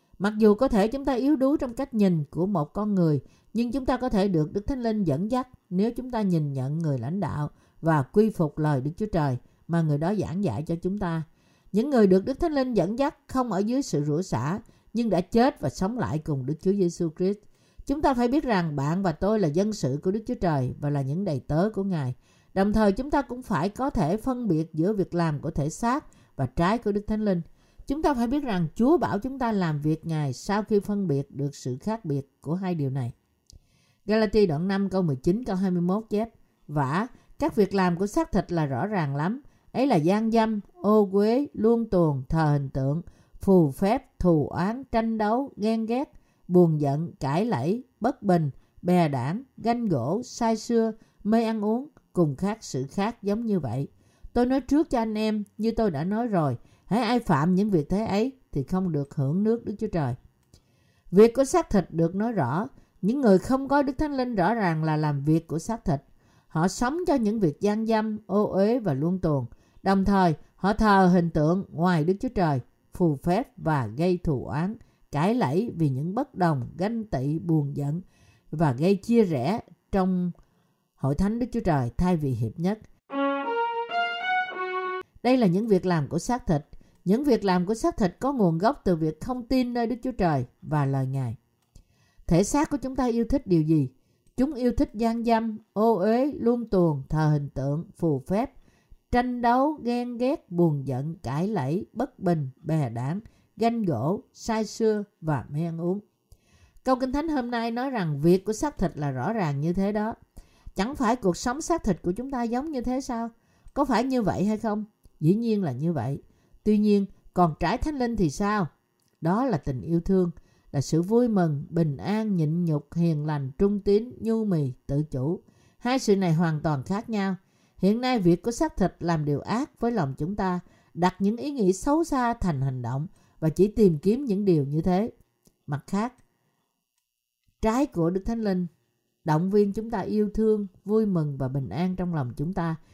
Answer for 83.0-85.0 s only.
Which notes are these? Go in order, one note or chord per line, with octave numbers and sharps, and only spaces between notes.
C#4
A#4
F5
F#5
F#4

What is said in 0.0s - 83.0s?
Mặc dù có thể chúng ta yếu đuối trong cách nhìn của một con người, nhưng chúng ta có thể được Đức Thánh Linh dẫn dắt nếu chúng ta nhìn nhận người lãnh đạo và quy phục lời Đức Chúa Trời mà người đó giảng dạy cho chúng ta. Những người được Đức Thánh Linh dẫn dắt không ở dưới sự rủa xả, nhưng đã chết và sống lại cùng Đức Chúa Giêsu Christ. Chúng ta phải biết rằng bạn và tôi là dân sự của Đức Chúa Trời và là những đầy tớ của Ngài. Đồng thời chúng ta cũng phải có thể phân biệt giữa việc làm của thể xác và trái của Đức Thánh Linh. Chúng ta phải biết rằng Chúa bảo chúng ta làm việc Ngài sau khi phân biệt được sự khác biệt của hai điều này. Galati đoạn 5 câu 19 câu 21 chép Vả, các việc làm của xác thịt là rõ ràng lắm. Ấy là gian dâm, ô quế, luân tuồn thờ hình tượng, phù phép, thù oán, tranh đấu, ghen ghét, buồn giận, cãi lẫy, bất bình, bè đảng, ganh gỗ, sai xưa, mê ăn uống, cùng khác sự khác giống như vậy. Tôi nói trước cho anh em, như tôi đã nói rồi, hãy ai phạm những việc thế ấy thì không được hưởng nước Đức Chúa Trời. Việc của xác thịt được nói rõ, những người không có Đức Thánh Linh rõ ràng là làm việc của xác thịt. Họ sống cho những việc gian dâm, ô uế và luân tuồng. Đồng thời, họ thờ hình tượng ngoài Đức Chúa Trời, phù phép và gây thù oán, cãi lẫy vì những bất đồng, ganh tị, buồn giận và gây chia rẽ trong hội thánh Đức Chúa Trời thay vì hiệp nhất.